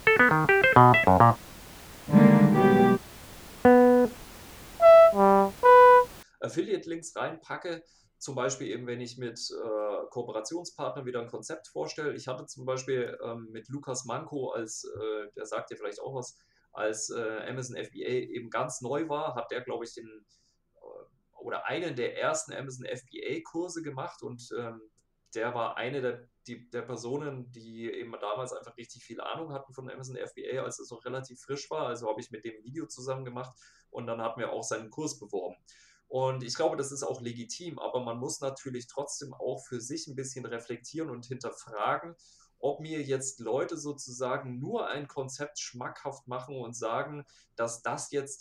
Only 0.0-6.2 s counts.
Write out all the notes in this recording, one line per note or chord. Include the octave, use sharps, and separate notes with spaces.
A4
B3
D#3
G4
C5
B2
E5
F#2
A#2
D3 D#3 G3 G#3 A#3
B2 F#3 G#3 B3 G4
B3
E5
G3
B4